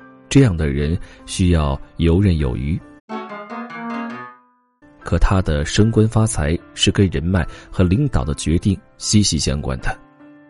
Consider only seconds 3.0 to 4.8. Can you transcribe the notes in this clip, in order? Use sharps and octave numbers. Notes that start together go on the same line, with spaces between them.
A3 C#4 F#4 A4
F3 G#3
G#3 A#3 B3
E3 A#3
G#3 C#4
B2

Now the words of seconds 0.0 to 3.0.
这样的人需要游刃有余，